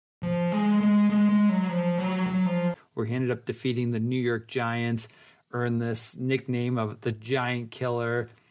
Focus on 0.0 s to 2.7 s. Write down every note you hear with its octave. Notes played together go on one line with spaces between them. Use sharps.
F3
G#3
G#3
G#3
G#3
F#3
F3
F#3
F#3
F3